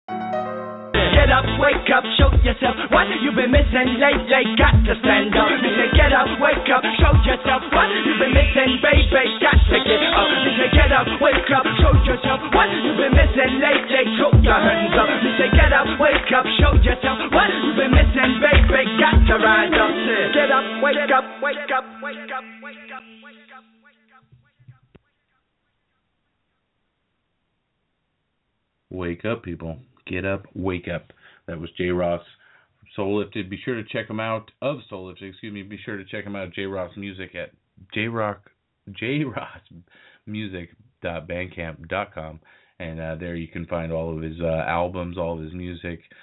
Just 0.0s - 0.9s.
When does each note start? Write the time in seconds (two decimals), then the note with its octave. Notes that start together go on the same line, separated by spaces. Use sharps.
0.08 A2 F#3 F#5
0.20 F#5
0.33 D#5
0.45 C5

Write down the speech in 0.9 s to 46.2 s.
Get up, wake up, show yourself what you've been missing lately. Got to stand up. We say get up, wake up, show yourself what you've been missing, baby. Got to get up. We say get up, wake up, show yourself what you've been missing lately. Throw your hands up. We say get up, wake up, show yourself what you've been missing, baby. Got to rise up. Get up, wake up, wake up, wake up, wake up. Wake up, people. Get up, wake up. That was J. Ross Soul Lifted. Be sure to check him out of Soul Lifted, excuse me. Be sure to check him out J. Ross Music at jrock jrossmusic.bandcamp.com and uh, there you can find all of his uh, albums, all of his music.